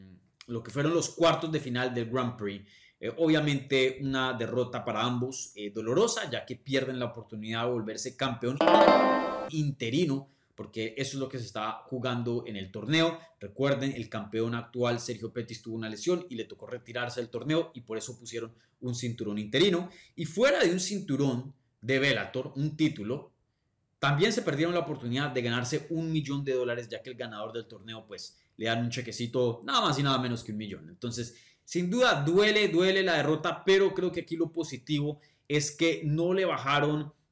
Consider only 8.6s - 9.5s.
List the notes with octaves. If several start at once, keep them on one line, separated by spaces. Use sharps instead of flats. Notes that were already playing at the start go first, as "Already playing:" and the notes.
E3
F3
A3
G3
C4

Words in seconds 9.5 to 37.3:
interino, porque eso es lo que se está jugando en el torneo. Recuerden, el campeón actual Sergio Pettis tuvo una lesión y le tocó retirarse del torneo y por eso pusieron un cinturón interino. Y fuera de un cinturón de Bellator, un título, también se perdieron la oportunidad de ganarse un millón de dólares, ya que el ganador del torneo, pues, le dan un chequecito nada más y nada menos que un millón. Entonces, sin duda, duele, duele la derrota, pero creo que aquí lo positivo es que no le bajaron